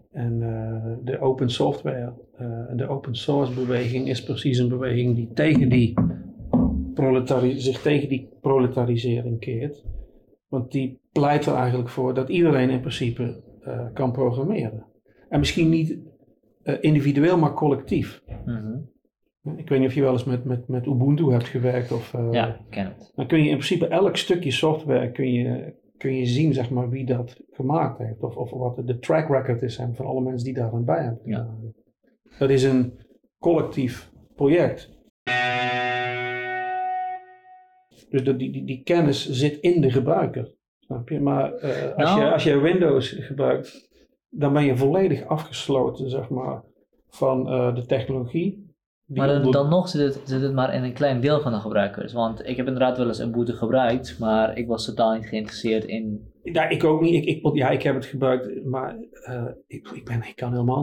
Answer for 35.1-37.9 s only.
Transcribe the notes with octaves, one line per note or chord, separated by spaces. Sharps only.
F#4 D#5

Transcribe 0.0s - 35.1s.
En eh, de open software, eh, de open source beweging is precies een beweging die tegen die zich tegen die proletarisering keert. Want die pleit er eigenlijk voor dat iedereen in principe eh, kan programmeren. En misschien niet eh, individueel, maar collectief. Mhm. Ik weet niet of je wel eens met, met, met Ubuntu hebt gewerkt. Of, eh, Ja, ik ken het. Dan kun je in principe elk stukje software kun je, kun je zien zeg maar, wie dat gemaakt heeft. Of, of wat de track record is hè, van alle mensen die daar aan bij hebben. Ja. Dat is een collectief project.